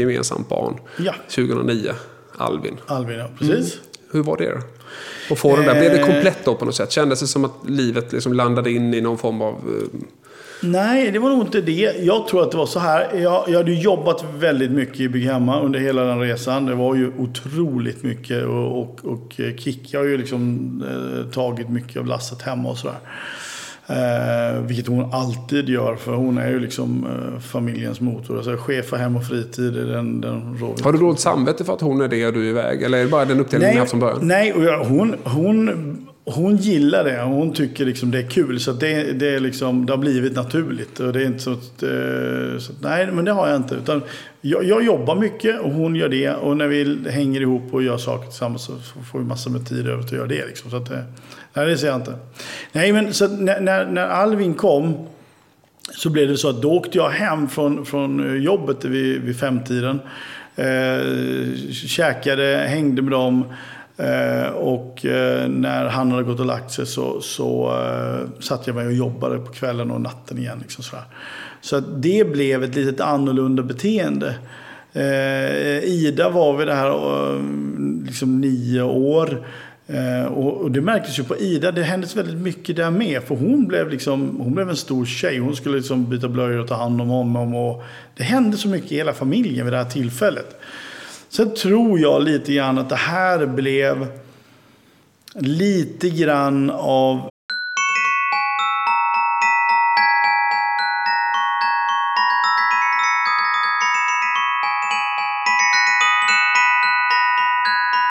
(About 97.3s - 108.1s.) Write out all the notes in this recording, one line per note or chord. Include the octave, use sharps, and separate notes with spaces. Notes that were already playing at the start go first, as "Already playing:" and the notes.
F#6
C#6 C#7 E7
E7
B6 D#7
C#6
G#5
E6
A#5
A#5
A#5 B6 D#7
A#5
G#5 G#6 B6
G#5
G#5
F#6
A#5 A#6
C#6
A#5 G#6
C#6
B5 A#6
G#6
E6 A#6
G#6 B6
B5 D#7
C#7
B6
E6 A#6 C#7
D#6 G#6
G#6
A#6
D#6
G#6
B5 A#6 C#7
C#7 E7
B5 C#7 E7
B6 D#7
C#6
G#5
E7
G#5 D#7 F#7
G#5
B5 B6 D#7
A#6 C#7
F#6 A#6 C#7
B6 D#7
D#6 D#7 F#7
F#7
F#6 C#7 E7
B5 B6 D#7
F#6
B5 A#6
B5
F#6 G#6
B5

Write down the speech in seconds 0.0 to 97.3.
gemensamt barn Ja. 2009, Alvin. Albin, ja. Precis. Hur var det då? Och få den där, blev det Eh. komplett då på något sätt? Kändes det som att livet liksom landade in i någon form av... eh, Nej, det var nog inte det. Jag tror att det var så här. Jag, jag hade jobbat väldigt mycket i Bygghemma under hela den resan. Det var ju otroligt mycket. Och, och, och Kikki har ju liksom eh, tagit mycket av lasset hemma och sådär. Eh, vilket hon alltid gör, för hon är ju liksom eh, familjens motor. Alltså, chef för hem och fritid, är den, den vi Har du dåligt samvete för att hon är det och du är iväg? Eller är det bara den uppdelningen ni haft från början? nej och jag, hon, hon, hon gillar det. Hon tycker liksom det är kul. Så det, det, är liksom, det har blivit naturligt. Och det är inte så att, eh, så att, nej, men det har jag inte. Utan jag, jag jobbar mycket och hon gör det. Och när vi hänger ihop och gör saker tillsammans så får vi massor med tid över till att göra det. Liksom. Så att, eh, nej, det ser jag inte. Nej, men så att när, när, när Alvin kom så blev det så att då åkte jag hem från, från eh, jobbet vid, vid femtiden. Eh, käkade, hängde med dem. Eh, och eh, när han hade gått och lagt sig så, så eh, satt jag mig och jobbade på kvällen och natten igen. Liksom sådär. Så att det blev ett litet annorlunda beteende. Ida var vid det här liksom nio år. Och, och det märktes ju på Ida, det hände väldigt mycket där med. För hon blev, liksom, hon blev en stor tjej. Hon skulle liksom byta blöjor och ta hand om honom. Och det hände så mycket i hela familjen vid det här tillfället. Sen tror jag lite grann att det här blev lite grann av,